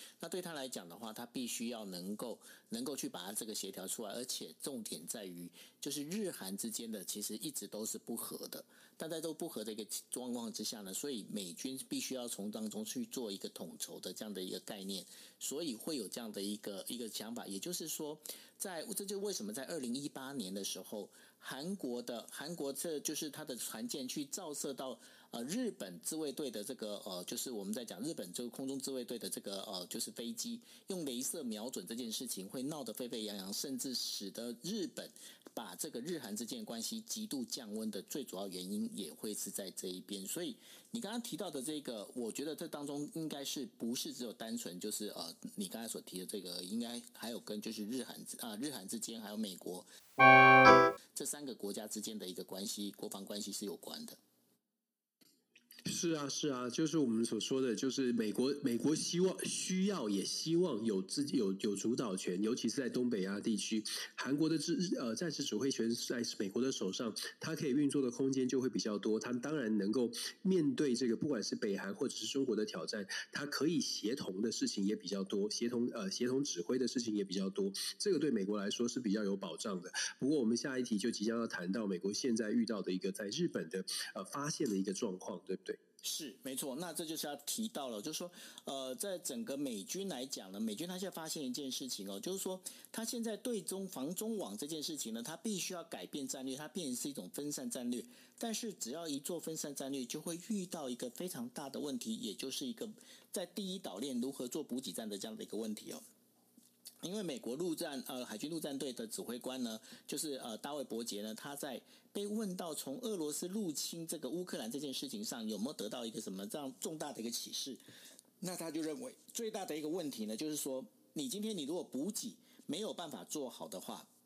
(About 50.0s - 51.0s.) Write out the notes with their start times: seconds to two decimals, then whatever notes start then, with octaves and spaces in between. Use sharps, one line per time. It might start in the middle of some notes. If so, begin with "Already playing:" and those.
50.20 C3 C#5 G5 C#6
50.65 E4 G4 B4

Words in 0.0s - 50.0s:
那对他来讲的话，他必须要能够能够去把它这个协调出来，而且重点在于，就是日韩之间的其实一直都是不和的，但在都不和的一个状况之下。呢，所以美军必须要从当中去做一个统筹的这样的一个概念，所以会有这样的一个一个想法。也就是说，在这就为什么在二零一八年的时候，韩国的韩国这就是他的船舰去照射到呃日本自卫队的这个呃，就是我们在讲日本这个空中自卫队的这个呃，就是飞机用镭射瞄准这件事情，会闹得沸沸扬扬，甚至使得日本把这个日韩之间关系极度降温的最主要原因，也会是在这一边。所以你刚刚提到的这个，我觉得这当中应该是不是只有单纯就是呃，你刚才所提的这个，应该还有跟就是日韩啊、日韩之间还有美国